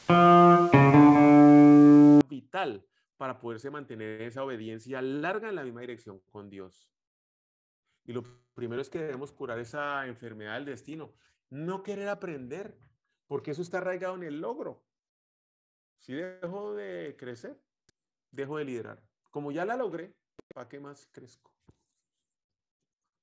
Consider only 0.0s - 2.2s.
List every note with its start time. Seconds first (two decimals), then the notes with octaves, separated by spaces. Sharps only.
0.10 F3
0.74 C#3
0.94 D3
1.15 D3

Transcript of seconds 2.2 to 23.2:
vital para poderse mantener esa obediencia larga en la misma dirección con Dios. Y lo primero es que debemos curar esa enfermedad del destino. No querer aprender, porque eso está arraigado en el logro. Si dejo de crecer, dejo de liderar. Como ya la logré, ¿para qué más crezco?